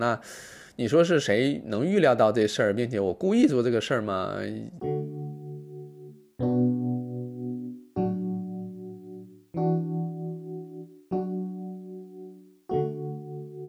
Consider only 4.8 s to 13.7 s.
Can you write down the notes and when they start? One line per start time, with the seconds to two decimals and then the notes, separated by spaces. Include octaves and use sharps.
4.81 D3 A3 F#4
6.39 B2 B3 D4 F#4
7.96 A2 F#3 D4 F#4
9.54 E3 D4 F#4
11.11 F#3 D4 F#4
12.69 D3 A3 F#4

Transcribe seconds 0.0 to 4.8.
那。你说是谁能预料到这事儿，并且我故意做这个事儿吗？